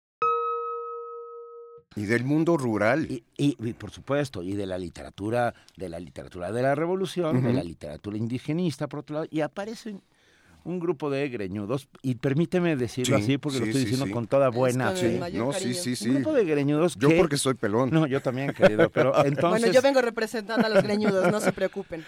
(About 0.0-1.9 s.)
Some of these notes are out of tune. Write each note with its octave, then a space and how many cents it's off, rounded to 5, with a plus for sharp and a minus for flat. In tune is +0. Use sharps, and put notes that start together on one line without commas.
A#4 +15 D#6 +45